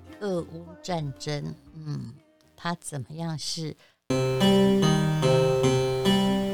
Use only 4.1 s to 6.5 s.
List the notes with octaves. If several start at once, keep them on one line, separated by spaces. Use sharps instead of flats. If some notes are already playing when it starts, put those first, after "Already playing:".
Already playing: C3
G3
D#3
C3
C3
G3